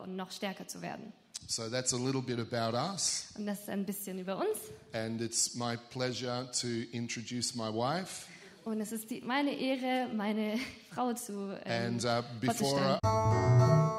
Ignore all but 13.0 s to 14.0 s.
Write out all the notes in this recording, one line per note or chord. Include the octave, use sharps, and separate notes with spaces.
G#2 A3
A2
F#2
B2
A3
D#3